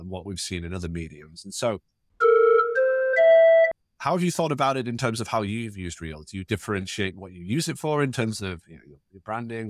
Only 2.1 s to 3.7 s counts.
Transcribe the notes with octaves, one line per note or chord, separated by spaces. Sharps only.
A4 A#4
C5
E5